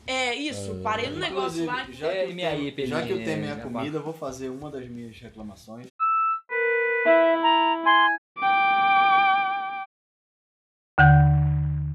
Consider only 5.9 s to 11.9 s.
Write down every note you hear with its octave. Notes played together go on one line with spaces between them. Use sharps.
E6
A#4 B4
E4 E5
A#5
G#5 C6
G5 D6
D#2 D3 F#5 G6